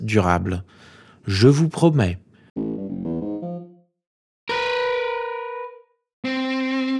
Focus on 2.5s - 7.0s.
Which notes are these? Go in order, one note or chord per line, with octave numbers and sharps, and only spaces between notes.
A1
G2
F#1
E2
G#2
F3
A#4 B4
C4